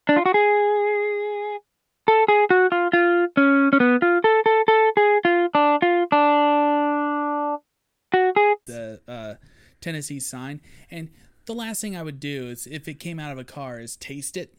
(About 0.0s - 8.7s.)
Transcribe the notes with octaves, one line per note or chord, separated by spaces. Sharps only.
D4
F4
F#4
G#4
A4
G#4
F#4
F4
F4
C#4
C#4
B3
F4
A4
A4
A4
G#4
F4
D4
F4
D4
F#4
G#4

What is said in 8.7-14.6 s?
the uh, Tennessee sign. And the last thing I would do is if it came out of a car is taste it.